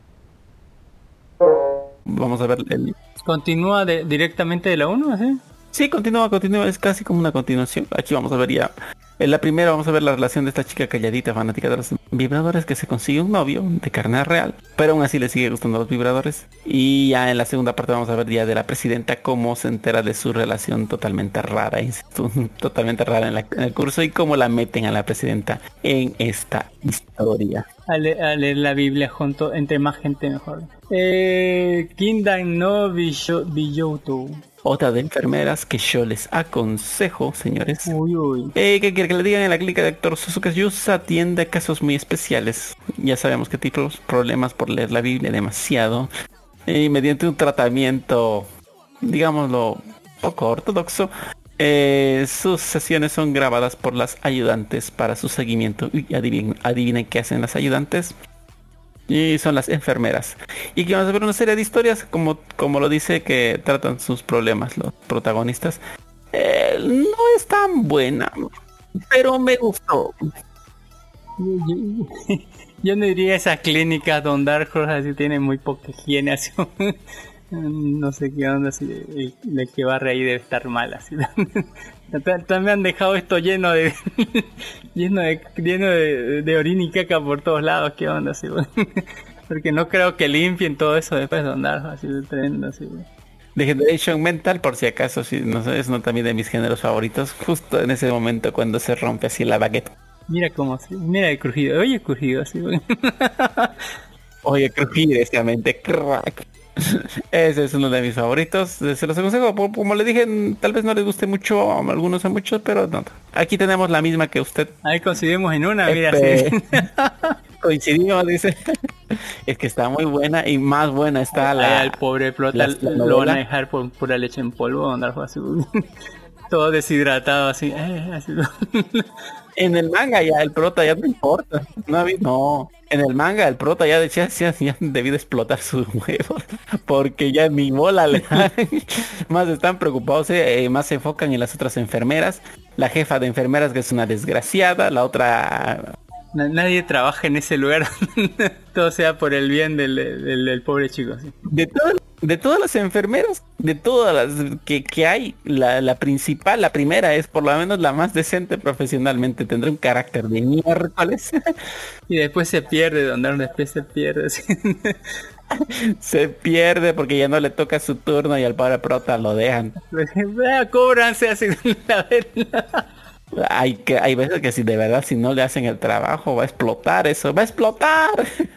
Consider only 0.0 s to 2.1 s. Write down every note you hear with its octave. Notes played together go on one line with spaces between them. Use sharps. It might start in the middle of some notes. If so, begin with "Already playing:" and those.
F3
D#3
C#3